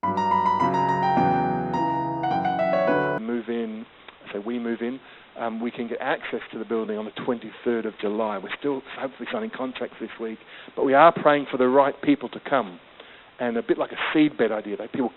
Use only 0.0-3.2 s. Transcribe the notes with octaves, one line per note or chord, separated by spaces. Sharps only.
G2 F#3 B5
A#5
B5
B5
C#2 C#3 F#3 B5
A#5
A#5
G5
E2 C#3 F#3 G5
C#2 C#3 E3 A#5
F#5
F#2 E3 G5
F#5
E5
C#5
D2 D3 F#3 B4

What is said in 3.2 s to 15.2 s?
move in. So we move in. Um, we can get access to the building on the 23rd of July. We're still hopefully signing contracts this week, but we are praying for the right people to come and a bit like a seedbed idea that people